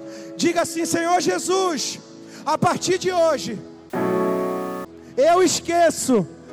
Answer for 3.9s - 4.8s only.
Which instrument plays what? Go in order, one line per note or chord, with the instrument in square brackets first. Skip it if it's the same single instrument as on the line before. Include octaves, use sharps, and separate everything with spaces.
[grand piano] B2 F#3 A3 C#4 E4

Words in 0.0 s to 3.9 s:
Diga assim, Senhor Jesus, a partir de hoje,